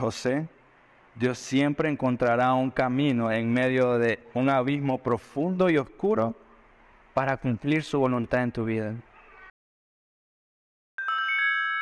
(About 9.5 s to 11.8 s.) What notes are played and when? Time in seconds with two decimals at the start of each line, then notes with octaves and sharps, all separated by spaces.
10.98 G6
11.08 E6
11.18 G6
11.28 C#7
11.39 G#6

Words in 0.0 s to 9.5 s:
José, Dios siempre encontrará un camino en medio de un abismo profundo y oscuro para cumplir su voluntad en tu vida.